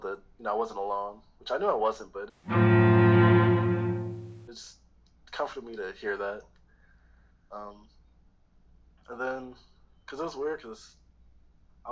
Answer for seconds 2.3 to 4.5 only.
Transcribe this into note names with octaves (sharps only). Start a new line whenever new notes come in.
F#2 A2 F3